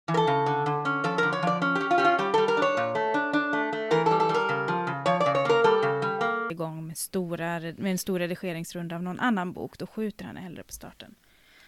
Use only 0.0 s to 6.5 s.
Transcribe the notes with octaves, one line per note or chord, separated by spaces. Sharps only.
E3
A#4
A4
C#3
D3
D3
C#4
F3 A4
D3 A#4
C#5
F3 D5
C#4
G4
C#4
F4
C#4 G4
F4
G3 G4
G3 A4
A#4
D4 C#5
A#2
A3
D4
D4
A3
A3
E3 A#4
A4
G3
A4
G3
A#4
C#3
F3
C#3
F3 C#5
D5
C#3
C#5
A#3 A#4
G3 A4
C#3
G3
A#3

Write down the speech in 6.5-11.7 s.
igång med, stora, med en stor redigeringsrunda av någon annan bok, då skjuter han hellre på starten.